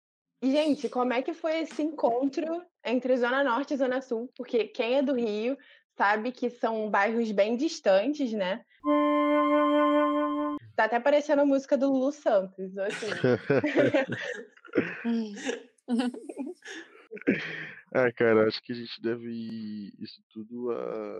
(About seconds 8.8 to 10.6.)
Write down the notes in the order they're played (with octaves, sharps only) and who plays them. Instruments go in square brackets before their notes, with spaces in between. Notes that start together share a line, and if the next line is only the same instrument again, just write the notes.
[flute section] D4 C6